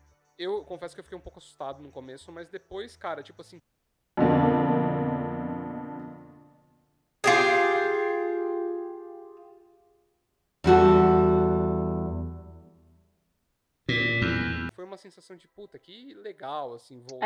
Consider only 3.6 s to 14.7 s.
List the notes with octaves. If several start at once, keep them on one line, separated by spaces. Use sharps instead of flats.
F2 B2 D3 A#3
F4 G4 G#4
E2 G3 F#4 A4
A#2
E2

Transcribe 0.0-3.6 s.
Eu confesso que eu fiquei um pouco assustado no começo, mas depois, cara, tipo assim,